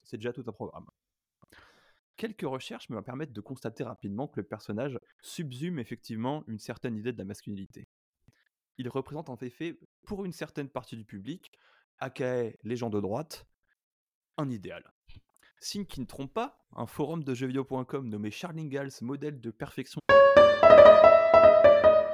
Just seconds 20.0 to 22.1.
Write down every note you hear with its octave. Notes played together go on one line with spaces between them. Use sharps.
C#5
D5
E5
D#5
D5
D#5
E5
E5
D#5
D5
D#5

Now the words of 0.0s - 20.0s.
C'est déjà tout un programme. Quelques recherches me permettent de constater rapidement que le personnage subsume effectivement une certaine idée de la masculinité. Il représente en effet, pour une certaine partie du public, aka les gens de droite, un idéal. Signe qui ne trompe pas, un forum de jeuxvideo.com nommé Charles Ingalls, modèle de perfection